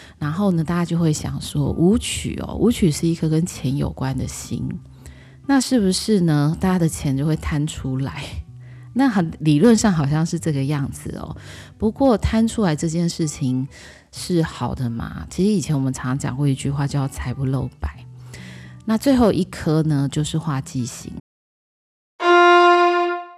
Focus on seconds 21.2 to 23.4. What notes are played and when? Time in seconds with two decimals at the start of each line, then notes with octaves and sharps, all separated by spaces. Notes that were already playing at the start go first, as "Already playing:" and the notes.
22.21 F4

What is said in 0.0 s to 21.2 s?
然后呢，大家就会想说，舞曲哦，舞曲是一颗跟钱有关的心，那是不是呢？大家的钱就会摊出来？那很理论上好像是这个样子哦。不过摊出来这件事情。是好的嘛？其实以前我们常常讲过一句话，叫“财不露白”。那最后一颗呢，就是化忌星。